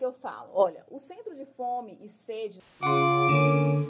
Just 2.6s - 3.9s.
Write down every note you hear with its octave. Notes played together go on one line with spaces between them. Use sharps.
C#3 F4 F#5 C6 D6
D3 A#3 C#4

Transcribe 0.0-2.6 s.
eu falo. Olha, o centro de fome e sede